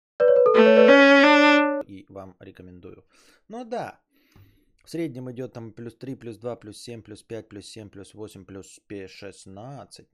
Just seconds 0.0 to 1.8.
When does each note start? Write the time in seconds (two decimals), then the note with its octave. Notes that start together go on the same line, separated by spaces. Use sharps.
0.20 B4 D5
0.28 C#5
0.36 B4
0.46 A4
0.54 A3 B4
0.66 C#5
0.76 B4 D5
0.88 C#4 C#5
1.23 D4